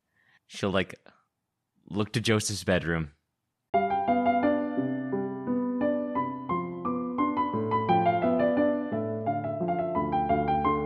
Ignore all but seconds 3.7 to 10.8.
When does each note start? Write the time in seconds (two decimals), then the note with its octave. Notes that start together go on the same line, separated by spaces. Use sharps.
3.74 G3 F5
3.90 G5
4.08 B3 F5
4.26 F5
4.43 D4 D5
4.77 C3
5.12 G3
5.47 B3
5.80 D4 D5
6.15 C3 B5
6.49 F3 C6
6.85 B3 D6
7.18 D4 C6
7.37 B5
7.53 A2
7.71 B5
7.89 F3 G5
8.06 F5
8.22 B3 E5
8.39 D5
8.57 D4 D5
8.91 A2 E5
9.26 D3 F5
9.44 E5
9.60 F3
9.68 F5
9.79 E5
9.95 D2 B5
10.12 G5
10.29 D2 F5
10.48 G5
10.64 D3 C6